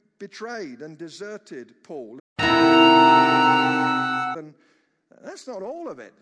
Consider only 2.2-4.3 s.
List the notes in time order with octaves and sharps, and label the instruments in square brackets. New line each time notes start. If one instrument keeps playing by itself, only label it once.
[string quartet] C3 G4 A4 [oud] D#3 E4 [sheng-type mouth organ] F#5 E6 [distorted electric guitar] A#5